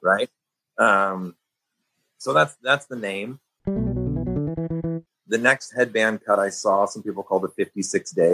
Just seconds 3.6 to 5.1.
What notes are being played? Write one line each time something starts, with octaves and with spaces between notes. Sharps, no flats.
G3
B1 B2 A3
G3
F#3
D3
E3
F#3
D3
E3
E3
E3
E3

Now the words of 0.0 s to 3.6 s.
Right. Um, so that's that's the name.